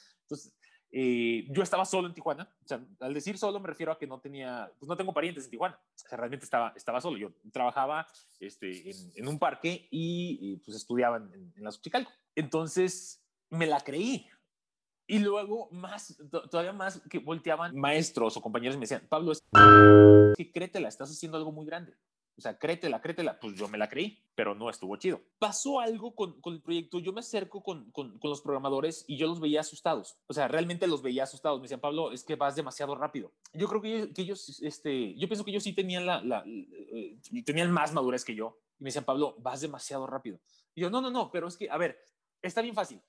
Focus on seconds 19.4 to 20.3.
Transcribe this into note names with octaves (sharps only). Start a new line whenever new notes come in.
G#2 E6 F#6 G6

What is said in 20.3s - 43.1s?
que créetela, estás haciendo algo muy grande. O sea, créetela, créetela. Pues yo me la creí, pero no estuvo chido. Pasó algo con, con el proyecto. Yo me acerco con, con, con, los programadores y yo los veía asustados. O sea, realmente los veía asustados. Me decían, Pablo, es que vas demasiado rápido. Yo creo que que ellos este, yo pienso que ellos sí tenían la, la, eh, tenían más madurez que yo. Y me decían, Pablo, vas demasiado rápido. Y yo, no, no, no, pero es que, a ver, está bien fácil.